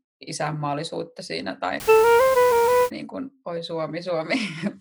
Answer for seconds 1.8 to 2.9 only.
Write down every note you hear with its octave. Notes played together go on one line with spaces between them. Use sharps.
A4
A#4
C5
B4
A#4
B4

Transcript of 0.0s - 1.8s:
isänmaallisuutta siinä, tai